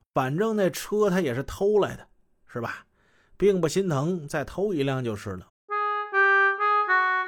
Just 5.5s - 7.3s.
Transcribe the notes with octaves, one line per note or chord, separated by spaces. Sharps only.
G#4
G4
G#4
F#4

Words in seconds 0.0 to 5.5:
反正那车他也是偷来的，是吧？并不心疼，再偷一辆就是了。